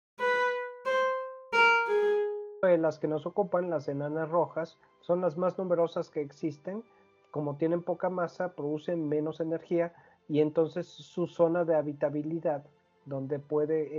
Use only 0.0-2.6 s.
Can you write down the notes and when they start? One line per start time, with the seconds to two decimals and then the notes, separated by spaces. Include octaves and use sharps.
0.19 B4
0.86 C5
1.53 A#4
1.87 G#4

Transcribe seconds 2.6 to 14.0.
de las que nos ocupan, las enanas rojas, son las más numerosas que existen. Como tienen poca masa, producen menos energía y entonces su zona de habitabilidad, donde puede